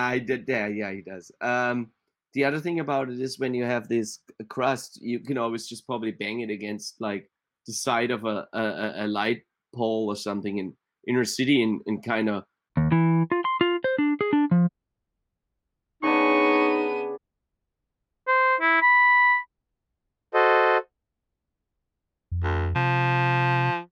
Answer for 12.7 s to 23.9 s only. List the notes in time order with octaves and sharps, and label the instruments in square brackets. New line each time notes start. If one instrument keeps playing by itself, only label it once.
[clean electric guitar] D#2
E3
F4
C6
F4
C5
D4
G#4
D4
F3
[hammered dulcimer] C#3 D4 [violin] B3 D#7 [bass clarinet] D#4 [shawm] C#6
[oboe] C5
E4
B5
[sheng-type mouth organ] F#4 A4 C5 D#5
[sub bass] F2
[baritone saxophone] D2
[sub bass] C3 [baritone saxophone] F3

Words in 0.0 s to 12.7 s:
I did. Yeah, yeah, he does. Um, the other thing about it is when you have this crust, you can always just probably bang it against like the side of a a, a light pole or something in inner city and, and kind of